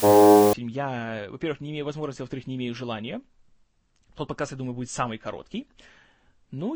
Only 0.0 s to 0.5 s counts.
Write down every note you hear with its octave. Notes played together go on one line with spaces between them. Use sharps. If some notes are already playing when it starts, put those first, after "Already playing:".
G#2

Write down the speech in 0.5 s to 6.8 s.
фильм я, во-первых, не имею возможности, во-вторых, не имею желания. Тот подкаст, я думаю, будет самый короткий. Ну